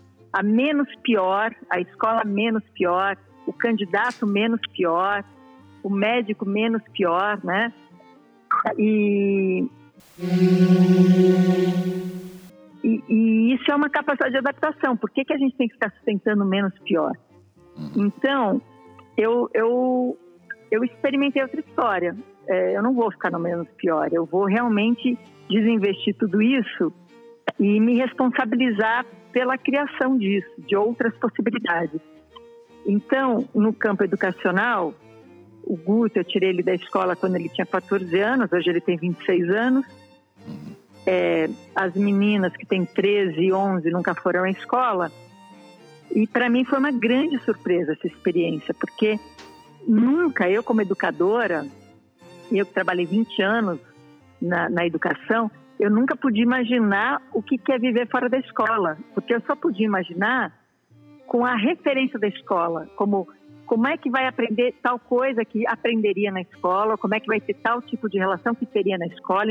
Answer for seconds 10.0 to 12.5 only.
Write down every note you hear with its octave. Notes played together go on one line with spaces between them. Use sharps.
F3 F#3 F#4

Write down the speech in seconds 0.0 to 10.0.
a, menos pior, a escola menos pior, o candidato menos pior, o médico menos pior, né? E,